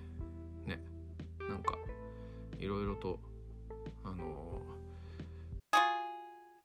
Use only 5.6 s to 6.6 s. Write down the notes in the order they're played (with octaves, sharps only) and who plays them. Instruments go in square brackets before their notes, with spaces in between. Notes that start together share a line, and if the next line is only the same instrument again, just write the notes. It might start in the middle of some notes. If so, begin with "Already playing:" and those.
[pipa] F4 F#4 G#4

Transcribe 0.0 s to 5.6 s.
ねなんかいろいろとあの